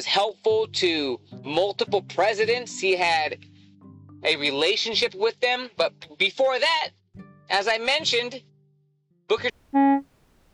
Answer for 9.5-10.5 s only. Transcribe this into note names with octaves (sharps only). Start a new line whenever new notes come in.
C#4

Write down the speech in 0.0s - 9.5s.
helpful to multiple presidents. He had a relationship with them. But before that, as I mentioned, Booker